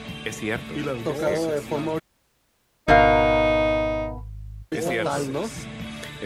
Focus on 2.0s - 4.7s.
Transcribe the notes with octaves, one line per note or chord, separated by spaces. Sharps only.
G#1 B2 D#4 A#4 F5